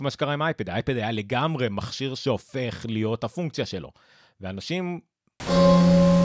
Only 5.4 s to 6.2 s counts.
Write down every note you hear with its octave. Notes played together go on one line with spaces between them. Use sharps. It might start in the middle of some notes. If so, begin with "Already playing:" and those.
F2 C#4 C5 C#5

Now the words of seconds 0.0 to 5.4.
מה שקרה עם אייפד האייפד היה לגמרי מכשיר שהופך להיות הפונקציה שלו. ואנשים